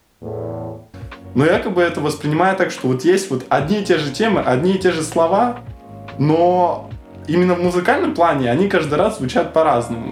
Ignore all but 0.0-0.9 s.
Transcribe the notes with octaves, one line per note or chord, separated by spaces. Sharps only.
E2 A2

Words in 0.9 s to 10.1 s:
Но я как бы это воспринимаю так, что вот есть вот одни и те же темы, одни и те же слова, но именно в музыкальном плане они каждый раз звучат по-разному.